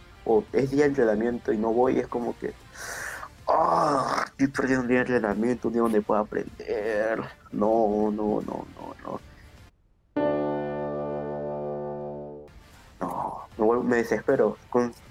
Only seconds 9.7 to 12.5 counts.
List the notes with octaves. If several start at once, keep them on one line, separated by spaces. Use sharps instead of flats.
D2 D4